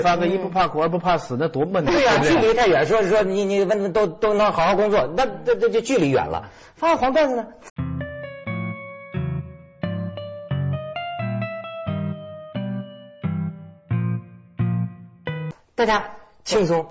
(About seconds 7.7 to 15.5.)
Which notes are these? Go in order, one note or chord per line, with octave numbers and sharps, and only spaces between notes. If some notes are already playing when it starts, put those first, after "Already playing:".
E2 C3
D5
C#5
A2 F3 C#5
E2 C#3 F#3
G#2 F3 D5
D5
F#2 C#3 D5
D#5
F5
A#2 G3 E5
E5
E5
G2 D#3 G3 D#5
B2 G3 D5
G2 E3 G3
A#2 F3
A#2 F3
D#3 B4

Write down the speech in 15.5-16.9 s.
大家轻松。